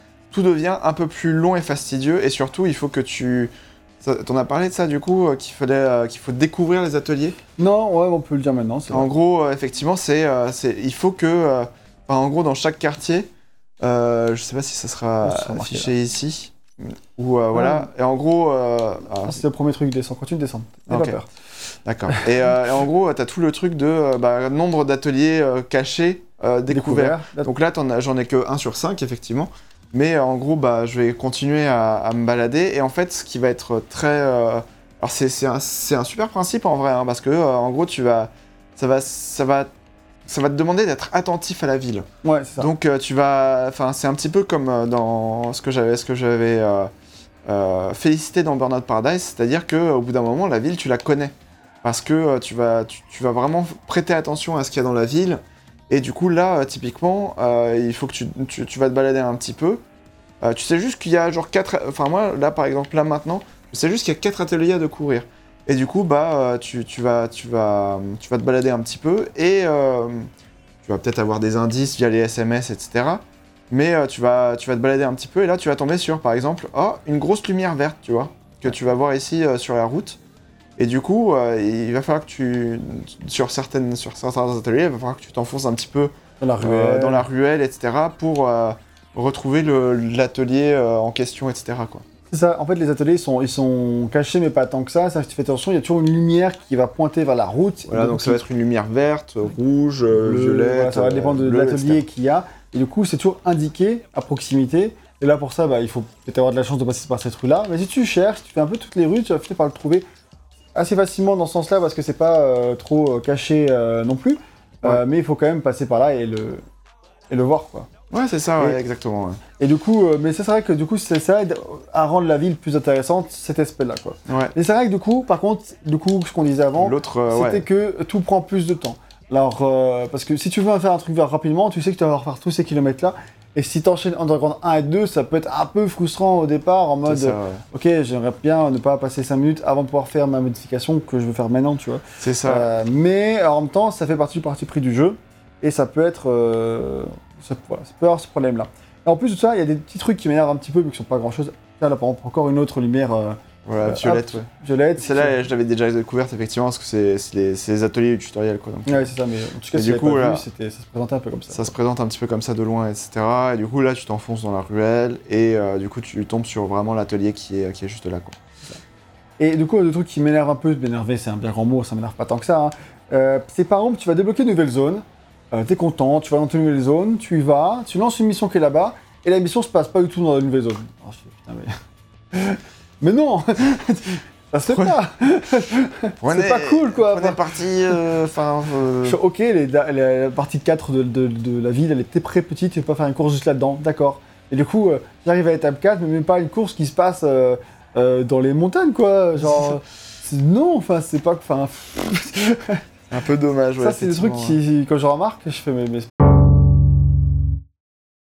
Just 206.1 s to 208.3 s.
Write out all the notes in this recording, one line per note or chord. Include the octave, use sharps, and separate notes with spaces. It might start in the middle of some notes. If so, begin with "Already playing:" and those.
C#2 F#2 C#3